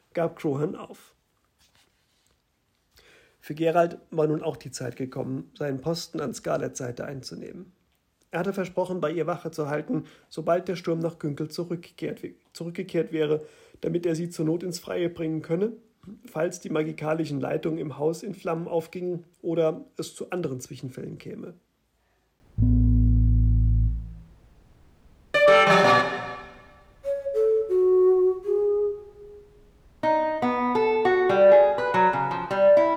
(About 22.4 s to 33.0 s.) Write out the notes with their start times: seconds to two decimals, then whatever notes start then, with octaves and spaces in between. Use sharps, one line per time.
22.58 A1 B3
25.34 D5
25.47 G3 A4
25.67 F3 G3
25.84 A#2
27.05 C#5
27.34 A4
27.69 F#4
28.44 G#4
30.03 D#4
30.42 B3
30.75 A4
31.05 F#4
31.29 G3
31.52 G#4
31.78 B4
31.94 F#3
32.13 C#3
32.31 F3
32.51 G3
32.77 E4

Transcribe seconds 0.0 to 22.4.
gab Crohan auf. Für Gerald war nun auch die Zeit gekommen, seinen Posten an Scarlett Seite einzunehmen. Er hatte versprochen, bei ihr Wache zu halten, sobald der Sturm nach Günkel zurückgekehrt, zurückgekehrt wäre, damit er sie zur Not ins Freie bringen könne, falls die magikalischen Leitungen im Haus in Flammen aufgingen oder es zu anderen Zwischenfällen käme.